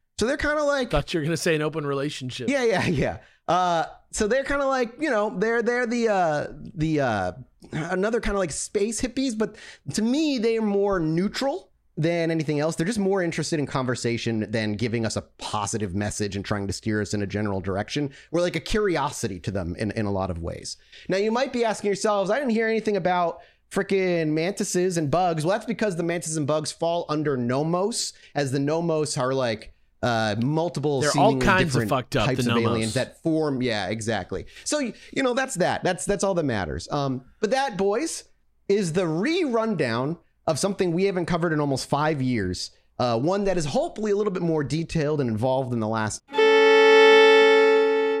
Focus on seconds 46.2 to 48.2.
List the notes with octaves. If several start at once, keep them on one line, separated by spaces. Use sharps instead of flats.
C#4 A4